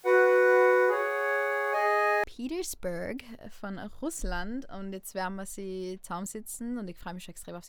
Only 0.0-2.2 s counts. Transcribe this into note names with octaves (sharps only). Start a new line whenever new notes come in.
F#4 B4 F#5
G#4 C#5 F#5
G#4 D#5 G#5